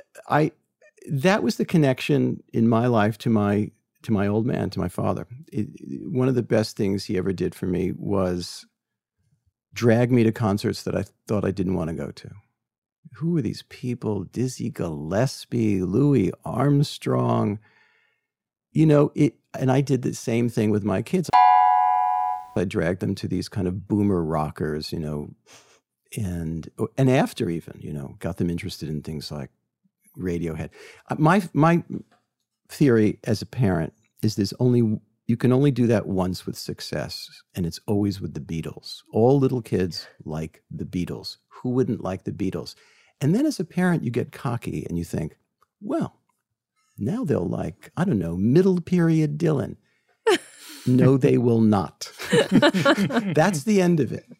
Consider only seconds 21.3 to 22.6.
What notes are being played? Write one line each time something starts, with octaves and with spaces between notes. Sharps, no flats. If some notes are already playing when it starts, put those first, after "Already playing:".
F#5 G#5 B5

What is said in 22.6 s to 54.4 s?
I dragged them to these kind of boomer rockers, you know, and and after even, you know, got them interested in things like Radiohead. Uh, my my theory as a parent is there's only you can only do that once with success, and it's always with the Beatles. All little kids like the Beatles. Who wouldn't like the Beatles? And then as a parent, you get cocky and you think, well, now they'll like, I don't know, middle period Dylan. no, they will not. That's the end of it.